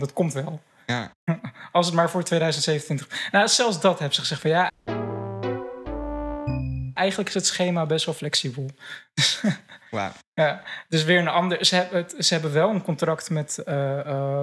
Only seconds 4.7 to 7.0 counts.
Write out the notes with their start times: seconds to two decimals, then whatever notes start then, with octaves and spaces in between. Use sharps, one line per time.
4.88 A2 G3 A#3 E4 G#4
5.43 C4 F#4 B4
5.86 G#1 A2 D4
6.47 C#2 C3 C4 D#7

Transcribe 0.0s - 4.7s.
Dat komt wel. Ja, Als het maar voor 2027. Nou, zelfs dat hebben ze gezegd van ja,